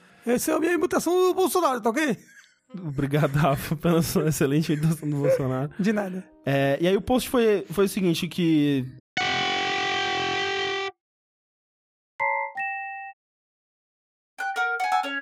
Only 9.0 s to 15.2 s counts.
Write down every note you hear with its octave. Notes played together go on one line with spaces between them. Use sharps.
G4 F#5
C#5 A5 A#5 C6 B6 C7
G5 A#6 E7
G5 F#6
A#4 F#5
F#5 G#5
F#5 G#5 A5 E6
C#4 C#5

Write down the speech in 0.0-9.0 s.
Essa é a minha imitação do Bolsonaro, tá ok? Obrigado, Rafa, pela sua excelente imitação do Bolsonaro. De nada. É, e aí o post foi, foi o seguinte, que...